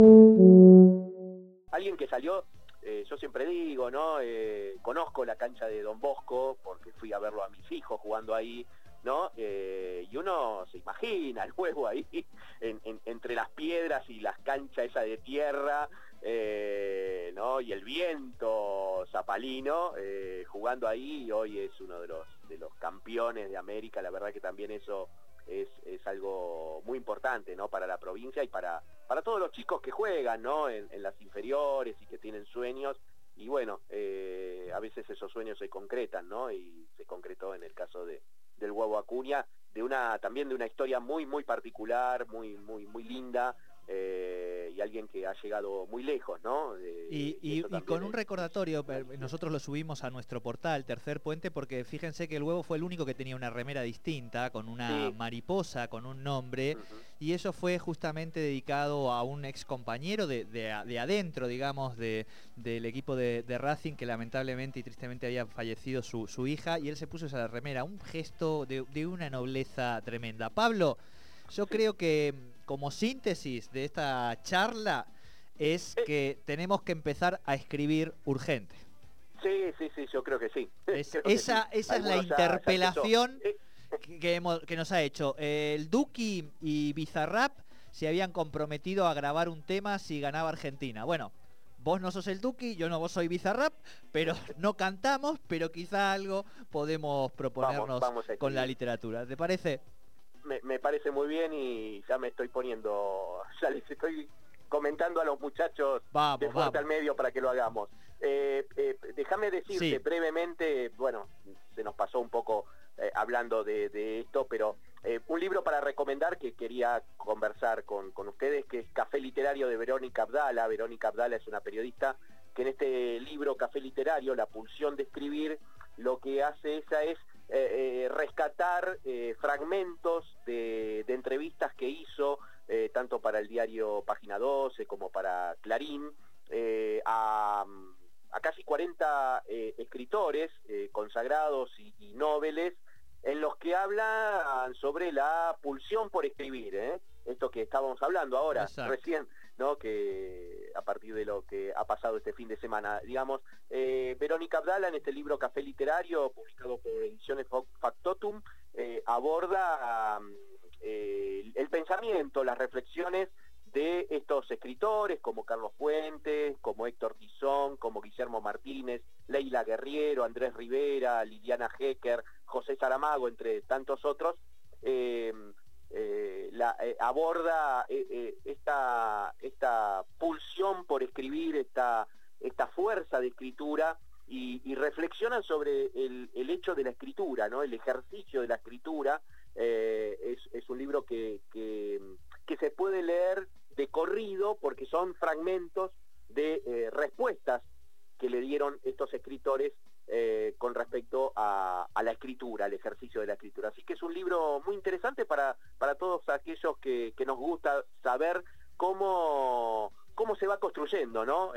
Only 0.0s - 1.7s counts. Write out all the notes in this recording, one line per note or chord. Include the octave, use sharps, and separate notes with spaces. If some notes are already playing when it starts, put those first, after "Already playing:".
Already playing: A3
F#3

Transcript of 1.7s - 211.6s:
Alguien que salió eh, yo siempre digo, ¿no? Eh, conozco la cancha de Don Bosco porque fui a verlo a mis hijos jugando ahí, ¿no? Eh, y uno se imagina el juego ahí entre las piedras y las canchas esa de tierra, ¿no? Y el viento zapalino jugando ahí hoy es uno de los, de los campeones de América, la verdad que también eso es, algo muy importante ¿no? para la provincia y para, para todos los chicos que juegan ¿no? en, las inferiores y que tienen sueños. Y bueno, eh, a veces esos sueños se concretan, ¿no? Y se concretó en el caso de, del huevo Acuña, de una, también de una historia muy, muy particular, muy, muy, muy linda, eh, y alguien que ha llegado muy lejos, ¿no? y, con un recordatorio, nosotros lo subimos a nuestro portal, Tercer Puente, porque fíjense que el huevo fue el único que tenía una remera distinta, con una mariposa, con un nombre, y eso fue justamente dedicado a un ex compañero de, adentro, digamos, de, del equipo de, Racing, que lamentablemente y tristemente había fallecido su, su hija, y él se puso esa remera, un gesto de una nobleza tremenda. Pablo, yo creo que como síntesis de esta charla es eh. que tenemos que empezar a escribir urgente. Sí, sí, sí, yo creo que sí. esa esa es la interpelación eh. que, que nos ha hecho. El Duki y Bizarrap se habían comprometido a grabar un tema si ganaba Argentina. Bueno, vos no sos el Duki, yo no vos soy Bizarrap, pero no cantamos, pero quizá algo podemos proponernos con la literatura. ¿Te parece? Me, parece muy bien y ya me estoy poniendo, ya les estoy comentando a los muchachos de fuerte al medio para que lo hagamos. Eh, eh, déjame decirte brevemente, bueno, se nos pasó un poco eh, hablando de, esto, pero un libro para recomendar que quería conversar con, con, ustedes, que es Café Literario de Verónica Abdala. Verónica Abdala es una periodista que en este libro Café Literario, La pulsión de escribir, lo que hace ella es eh, eh, rescatar eh, fragmentos de, entrevistas que hizo, tanto para el diario Página 12 como para Clarín, a, casi 40 escritores consagrados y, y en los que hablan sobre la pulsión por escribir, esto que estábamos hablando ahora, recién, ¿no? que a partir de lo que ha pasado este fin de semana, digamos, eh, Verónica Abdala en este libro Café Literario, publicado por Ediciones Factotum, eh, aborda eh, el pensamiento, las reflexiones de estos escritores como Carlos Fuentes, como Héctor Tizón, como Guillermo Martínez, Leila Guerriero, Andrés Rivera, Liliana Hecker, José Saramago, entre tantos otros, la, aborda esta, esta pulsión por escribir, esta, esta fuerza de escritura y, reflexionan sobre el, hecho de la escritura, ¿no? el ejercicio de la escritura. Eh, es, un libro que, que, se puede leer de corrido porque son fragmentos de eh, respuestas que le dieron estos escritores eh, con respecto a, la escritura, al ejercicio de la escritura. Así que es un libro muy interesante para, para todos aquellos que, nos gusta saber cómo cómo se va construyendo, ¿no?